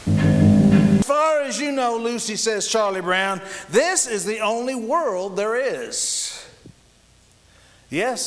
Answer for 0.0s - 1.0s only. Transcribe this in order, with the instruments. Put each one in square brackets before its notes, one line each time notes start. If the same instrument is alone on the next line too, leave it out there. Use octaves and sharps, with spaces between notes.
[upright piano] G#1
G#1
G#1
G3
G3